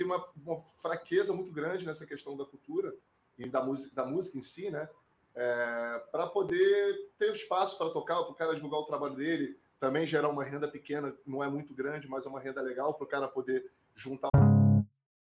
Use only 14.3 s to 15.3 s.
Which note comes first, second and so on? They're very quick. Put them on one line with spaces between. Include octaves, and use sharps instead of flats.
C#3 G#2 G#3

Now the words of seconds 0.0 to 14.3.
tem uma, uma, fraqueza muito grande nessa questão da cultura e da música, da música em si, né? É, para poder ter espaço para tocar, para o cara divulgar o trabalho dele, também gerar uma renda pequena, não é muito grande, mas é uma renda legal para o cara poder juntar